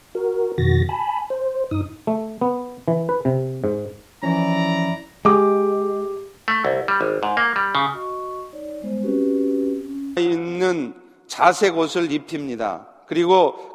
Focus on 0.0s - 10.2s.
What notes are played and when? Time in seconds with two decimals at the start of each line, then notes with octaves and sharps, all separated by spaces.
0.15 F#4 A#4
0.58 F2 B2 D#3 F#4 A6 A#6
0.89 G#5 A5 B5
1.30 C5
1.71 G2 D#4 D#6
2.07 A3
2.41 B3
2.88 E3
3.09 B4
3.25 C3
3.64 G#2
4.23 E3 F3 C#4 E4 D5 A#5
5.25 G#3 G4 G#4 D6
6.48 A3
6.65 C2
6.88 G3
7.01 G#1
7.23 G#2
7.37 A#3
7.56 G3
7.75 C#3
7.94 F#4 D#5 C#6
8.53 D#4 C#5 D5
8.81 G3 G#3 B3 C5
9.03 C4 C#4 F#4 G4 B4
9.84 C#4